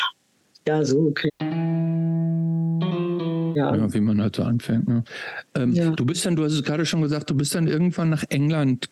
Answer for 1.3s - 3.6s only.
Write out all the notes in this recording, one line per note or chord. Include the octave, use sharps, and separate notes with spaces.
D#3
E3
F#3
F3
E3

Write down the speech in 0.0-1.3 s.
ja, so, okay.